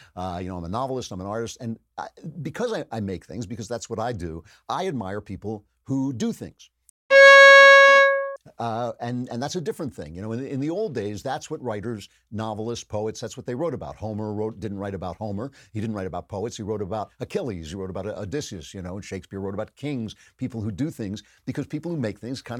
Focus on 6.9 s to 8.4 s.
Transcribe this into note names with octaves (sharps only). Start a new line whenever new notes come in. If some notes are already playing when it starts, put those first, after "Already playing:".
C#5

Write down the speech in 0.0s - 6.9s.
Uh, you know, I'm a novelist. I'm an artist, and I, because I, I make things, because that's what I do. I admire people who do things.